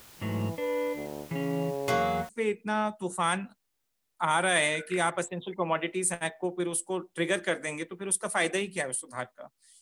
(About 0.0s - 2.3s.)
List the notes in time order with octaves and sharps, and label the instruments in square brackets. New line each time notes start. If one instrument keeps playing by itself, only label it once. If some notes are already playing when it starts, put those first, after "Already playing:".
[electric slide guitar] G#2 F#3 A3 [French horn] E3
[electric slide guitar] D4 [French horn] B4
[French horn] D2
[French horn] C#3 [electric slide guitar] E3 C#4
[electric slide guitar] E2 G#4 [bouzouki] F#3 A#3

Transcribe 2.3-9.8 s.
पे इतना तूफ़ान आ रहा है कि आप असेंशियल कमोडिटीज एक्ट को फिर उसको ट्रिगर कर देंगे तो फिर उसका फ़ायदा ही क्या है सुधार का